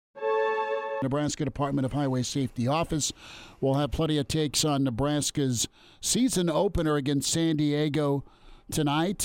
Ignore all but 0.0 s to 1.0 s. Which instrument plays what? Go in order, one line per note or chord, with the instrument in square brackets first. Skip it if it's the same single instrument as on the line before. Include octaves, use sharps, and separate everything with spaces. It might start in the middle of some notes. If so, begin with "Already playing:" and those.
[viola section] A4 C#5 A5